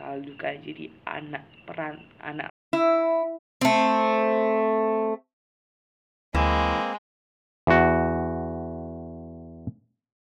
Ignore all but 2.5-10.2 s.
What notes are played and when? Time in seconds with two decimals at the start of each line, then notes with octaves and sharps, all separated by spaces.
2.73 E4
3.61 A3 C4
6.35 D2 E3 G#3 A#3 C4
7.67 E2 F#4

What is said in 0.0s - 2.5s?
kalau duka jadi anak peran anak